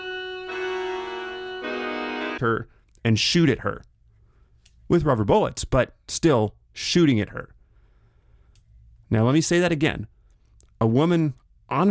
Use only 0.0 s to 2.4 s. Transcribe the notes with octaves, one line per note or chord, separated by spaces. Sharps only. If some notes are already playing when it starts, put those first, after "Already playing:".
Already playing: F#4
A#2 A#3 E4 F#4
F#4
A#2 G#3 B3 D#4 F#4
E4